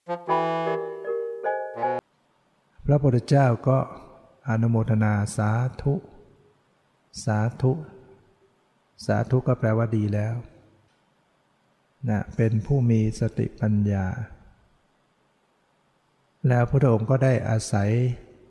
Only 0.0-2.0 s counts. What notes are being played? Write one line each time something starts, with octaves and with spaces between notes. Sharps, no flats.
F3
E3 F#4 A4 D5 G5 B5
G4 A#4 D5
G4 A#4 D5
A4 C5 D#5 G#5
A#2
B2 C5 D#5 G#5